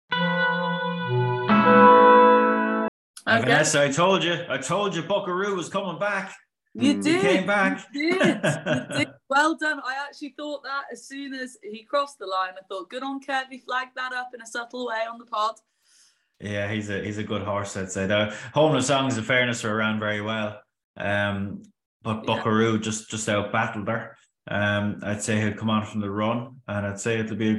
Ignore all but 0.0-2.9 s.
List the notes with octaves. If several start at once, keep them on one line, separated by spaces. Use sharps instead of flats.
F3 B4
B2
G#3 A3 C#4 E4
B4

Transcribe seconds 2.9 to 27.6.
Okay. Vanessa, I told you, I told you, Buckaroo was coming back. You did. Came back. You did. you did. Well done. I actually thought that as soon as he crossed the line, I thought, good on Kev. He flagged that up in a subtle way on the pod. Yeah, he's a he's a good horse. I'd say. The Homeless Songs, in fairness, are around very well. Um, but Buckaroo yeah. just just out battled her. Um, I'd say he'll come on from the run, and I'd say it'll be a